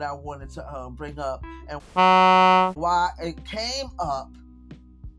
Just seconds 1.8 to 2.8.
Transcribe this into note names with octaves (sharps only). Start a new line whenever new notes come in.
F#3